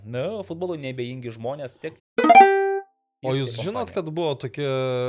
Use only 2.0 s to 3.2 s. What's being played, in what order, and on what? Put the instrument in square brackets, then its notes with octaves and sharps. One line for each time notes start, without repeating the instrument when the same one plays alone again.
[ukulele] B4
D#4
F5
G5
G4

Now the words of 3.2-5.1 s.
O jūs žinot, kompanija. kad buvo tokia